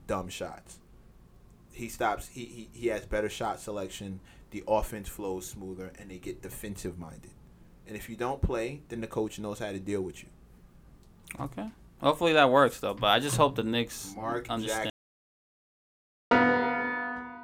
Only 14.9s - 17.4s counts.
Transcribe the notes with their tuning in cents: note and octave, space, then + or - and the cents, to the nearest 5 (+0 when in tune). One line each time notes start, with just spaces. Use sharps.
B3 +0 F5 +0 A#5 +40